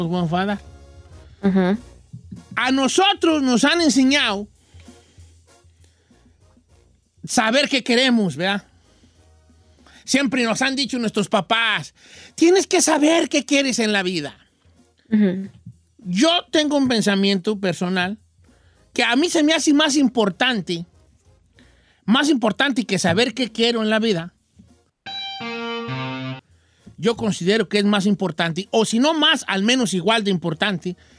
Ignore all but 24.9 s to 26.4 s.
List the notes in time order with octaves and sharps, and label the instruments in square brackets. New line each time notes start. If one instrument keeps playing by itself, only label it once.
[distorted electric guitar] G5
A#3
C3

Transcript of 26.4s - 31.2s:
Yo considero que es más importante, o si no más, al menos igual de importante,